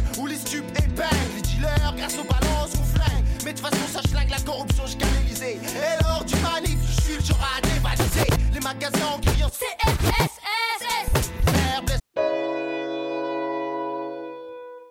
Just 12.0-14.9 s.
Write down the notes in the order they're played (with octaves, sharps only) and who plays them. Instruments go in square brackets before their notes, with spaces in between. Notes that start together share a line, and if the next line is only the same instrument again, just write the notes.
[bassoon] C#3 [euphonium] E4 [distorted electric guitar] B4 [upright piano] C#5 D#5